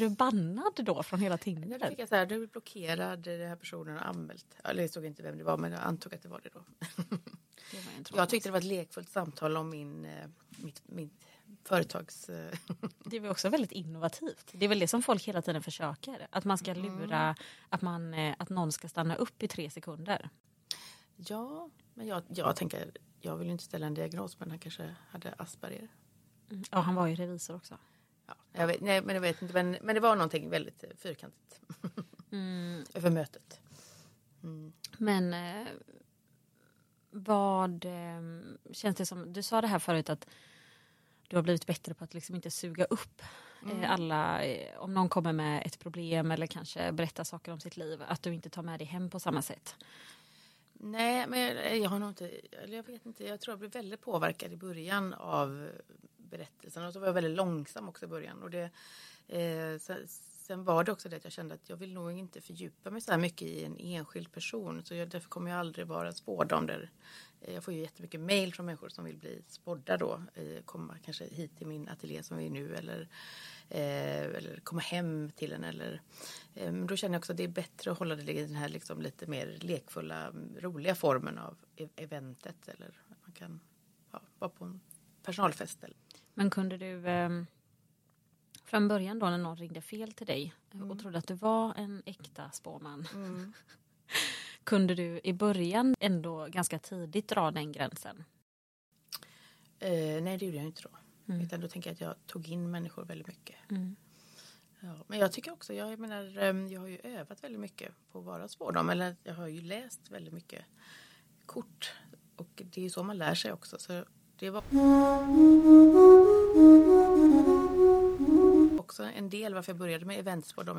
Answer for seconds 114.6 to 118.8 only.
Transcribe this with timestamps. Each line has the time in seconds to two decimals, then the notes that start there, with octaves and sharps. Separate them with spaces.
114.72 C#4
115.33 D#4
115.62 D#4
115.93 F#4
116.23 G#4
116.54 D#4
116.85 F#4
117.15 D#4
117.30 C#4
117.45 F#4
117.76 F#4
118.19 C#4
118.27 D#4
118.37 F#4
118.52 D#4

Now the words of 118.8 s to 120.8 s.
också en del varför jag började med eventspårdam